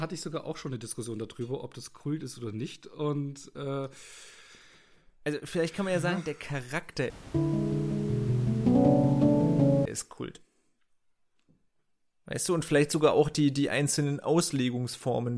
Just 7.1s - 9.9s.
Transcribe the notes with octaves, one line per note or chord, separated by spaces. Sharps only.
D3 E4
G#3
D3
G#3
B2
B2
A3
F#3 B3
C#4
C#3 D4
C#3
A3 D4
E3
C#3 C#4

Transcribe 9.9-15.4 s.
ist Kult. Weißt du, und vielleicht sogar auch die, die einzelnen Auslegungsformen